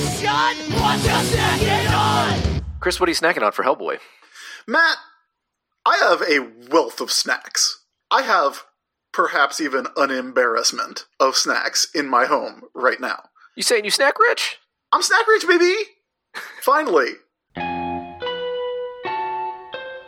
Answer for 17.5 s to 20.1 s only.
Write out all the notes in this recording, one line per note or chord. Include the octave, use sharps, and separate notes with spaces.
F2 G#5
B4 B5
F#4 A5
C5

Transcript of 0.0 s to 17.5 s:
Chris, what are you snacking on for Hellboy? Matt, I have a wealth of snacks. I have perhaps even an embarrassment of snacks in my home right now. You saying you snack rich? I'm snack rich, baby! Finally.